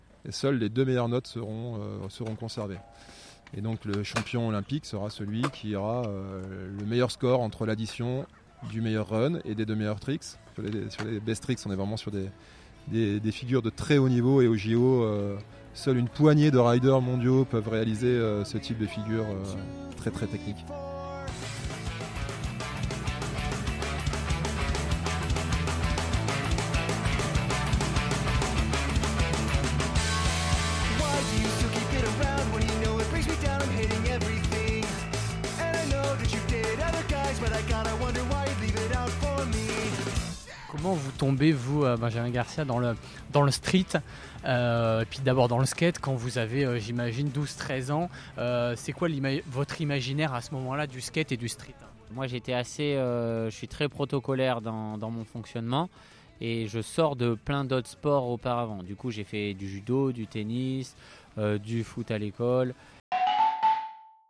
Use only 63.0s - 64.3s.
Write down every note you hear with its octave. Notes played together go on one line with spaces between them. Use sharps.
F#5
G#5
A5
A5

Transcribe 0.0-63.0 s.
et seules les deux meilleures notes seront, euh, seront conservées et donc le champion olympique sera celui qui aura le meilleur score entre l'addition du meilleur run et des deux meilleurs tricks. Sur les, best tricks, on est vraiment sur des, des, figures de très haut niveau et au JO, seule une poignée de riders mondiaux peuvent réaliser ce type de figure très très technique. Vous, euh, Benjamin Garcia, dans le, dans le street euh, Puis d'abord dans le skate, quand vous avez, euh, j'imagine, 12-13 ans, c'est quoi votre imaginaire à ce moment-là du skate et du street? Moi, j'étais assez, je suis très protocolaire dans, mon fonctionnement et je sors de plein d'autres sports auparavant. Du coup, j'ai fait du judo, du tennis, du foot à l'école